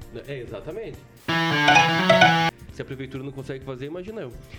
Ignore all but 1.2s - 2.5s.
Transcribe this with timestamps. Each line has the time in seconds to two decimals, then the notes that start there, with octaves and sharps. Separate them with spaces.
1.29 E3
1.51 D3
1.68 F#5
1.75 E3 G#5
1.89 E3
1.99 F#3
2.10 E5
2.22 E3 F#5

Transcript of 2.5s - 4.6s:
Se a prefeitura não consegue fazer, imagina eu.